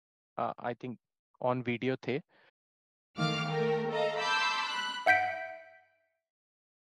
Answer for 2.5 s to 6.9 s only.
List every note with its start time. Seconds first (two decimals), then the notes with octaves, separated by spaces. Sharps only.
3.18 D#3 A3 F5 D6 F6
3.46 A3 A#4 G5
3.89 A4 D#5 F5 A#5
4.19 A5 B5 C6 D6 E6 G6
4.66 B5 F#6
5.06 E5 F#5 G6 B6 D7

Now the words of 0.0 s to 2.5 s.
आई थिंक ऑन वीडियो थे।